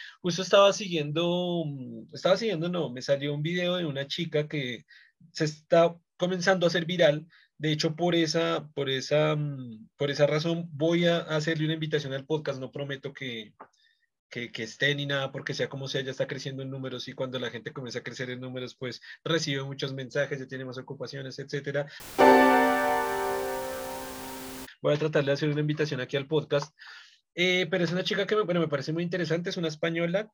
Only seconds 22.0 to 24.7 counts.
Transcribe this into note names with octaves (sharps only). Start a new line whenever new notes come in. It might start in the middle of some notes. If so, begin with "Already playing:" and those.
C4 G4 A#4 D5 F#5 A5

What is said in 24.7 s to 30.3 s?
Voy a tratar de hacer una invitación aquí al podcast. Eh, pero es una chica que me, bueno, me parece muy interesante, es una española